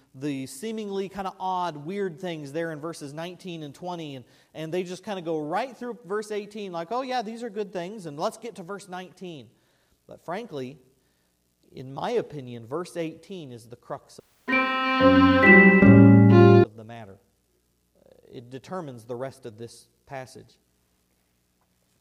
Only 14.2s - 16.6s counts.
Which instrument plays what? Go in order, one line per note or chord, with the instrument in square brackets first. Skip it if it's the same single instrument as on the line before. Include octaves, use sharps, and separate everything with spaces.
[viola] C4 [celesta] A#6 D7
[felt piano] F#2 [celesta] C5
[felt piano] F#3 G3 [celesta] B6 E7
[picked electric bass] A2 G3 [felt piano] C#4
[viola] F4 [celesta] G4